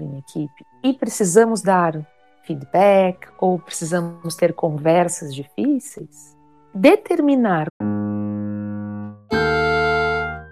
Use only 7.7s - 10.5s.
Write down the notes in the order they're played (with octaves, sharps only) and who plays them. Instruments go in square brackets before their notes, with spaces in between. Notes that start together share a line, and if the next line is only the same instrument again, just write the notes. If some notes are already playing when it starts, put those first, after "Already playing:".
[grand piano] G#2
[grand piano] D#2 G6 [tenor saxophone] A4 [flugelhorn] F5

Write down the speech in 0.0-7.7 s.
em equipe e precisamos dar feedback ou precisamos ter conversas difíceis, determinar